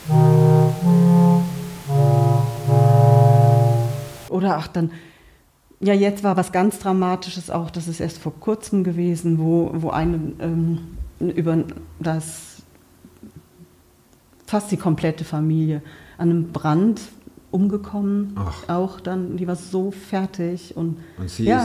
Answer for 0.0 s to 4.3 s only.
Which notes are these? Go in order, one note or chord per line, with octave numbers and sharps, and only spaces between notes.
B2 D#3
C#3 F3
A#2 C#3
A#2 C#3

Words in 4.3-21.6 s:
Oder ach, dann, ja, jetzt war was ganz Dramatisches auch, das ist erst vor kurzem gewesen, wo, wo eine ähm, über das fast die komplette Familie an einem Brand umgekommen. Ach. Auch dann, die war so fertig und, Und sie Ja.